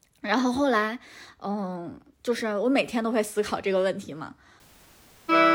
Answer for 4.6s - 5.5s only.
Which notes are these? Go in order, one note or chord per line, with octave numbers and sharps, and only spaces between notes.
E3 G3 E4